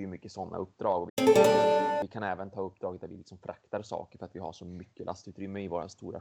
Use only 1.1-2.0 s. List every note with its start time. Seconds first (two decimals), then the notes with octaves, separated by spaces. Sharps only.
1.18 C4
1.27 A4
1.35 G3
1.44 D4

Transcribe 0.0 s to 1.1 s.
ju mycket sådana uppdrag och